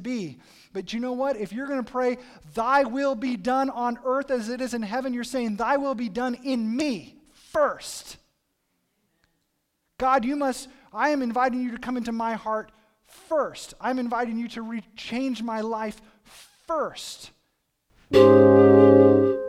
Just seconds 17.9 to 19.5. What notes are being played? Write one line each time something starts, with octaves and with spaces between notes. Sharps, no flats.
G#2 C#4 G4 G#4 C5